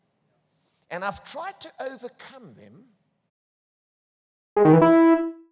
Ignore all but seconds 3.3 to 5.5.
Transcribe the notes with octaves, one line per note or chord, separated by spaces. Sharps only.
G#3
D#3
E3
E4